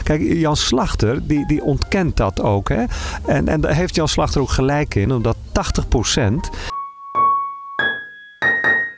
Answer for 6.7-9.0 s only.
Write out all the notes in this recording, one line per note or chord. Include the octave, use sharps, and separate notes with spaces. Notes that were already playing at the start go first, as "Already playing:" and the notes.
Already playing: C#6
C#6
G#6
A#6
A#6